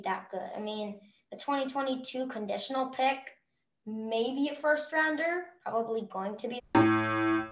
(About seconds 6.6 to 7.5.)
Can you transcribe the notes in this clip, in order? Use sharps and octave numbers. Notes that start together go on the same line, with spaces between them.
A2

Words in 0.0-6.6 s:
that good. I mean, the 2022 conditional pick, maybe a first rounder, probably going to be